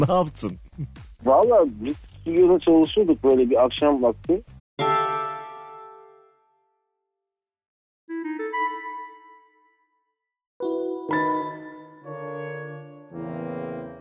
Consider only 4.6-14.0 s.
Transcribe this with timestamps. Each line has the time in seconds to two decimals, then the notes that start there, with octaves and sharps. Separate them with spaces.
4.79 G4 A4 E5 F5
8.09 E4
8.24 D#4
8.39 A4
8.53 B5
10.60 E4 F#4 B4
11.09 D#3 B5 A6
12.04 D3 D4 F4 A#4 C#5
13.11 E2 A2 C#3 E3 A#3 C4